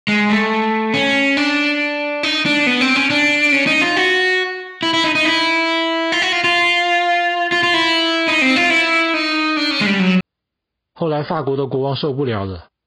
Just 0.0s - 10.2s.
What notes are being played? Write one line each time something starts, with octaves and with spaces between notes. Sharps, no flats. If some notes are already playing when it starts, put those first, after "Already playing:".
G#3
A3
C#4
D4
D#4
D4
B3
C4
C#4
D4
C#4
D#4
F4
F#4
E4
E4
D#4
D#4
E4
F4
F#4
F4
F4
F4
F4
E4
D#4
C4
F4
E4
D#4
D4
C#4
G#3
G3
F#3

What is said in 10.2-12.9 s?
后来法国的国王受不了了，